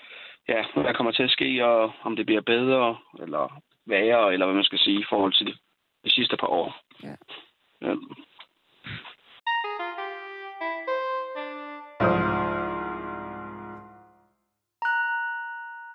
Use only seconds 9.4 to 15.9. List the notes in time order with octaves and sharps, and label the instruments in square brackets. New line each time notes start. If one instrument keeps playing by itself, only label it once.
[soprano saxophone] A#5
G#4
F4
G4
E4
C5
D4
[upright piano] C2 G#2 F3 C5 D#6
[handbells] A#5 F#6